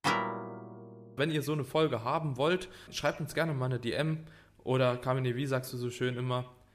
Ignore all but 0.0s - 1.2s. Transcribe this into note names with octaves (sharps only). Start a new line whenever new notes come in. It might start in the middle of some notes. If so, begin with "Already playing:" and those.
A#2 F#3 G3 B3 E4 A#4